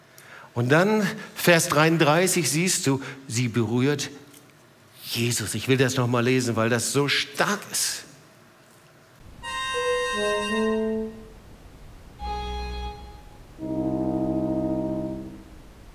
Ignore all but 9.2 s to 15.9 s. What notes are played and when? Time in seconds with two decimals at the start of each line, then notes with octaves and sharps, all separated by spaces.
9.44 C5 A#5
9.74 B4
10.15 G#3
10.50 A3
12.21 B1 G#4 G#5
13.60 C2 D#4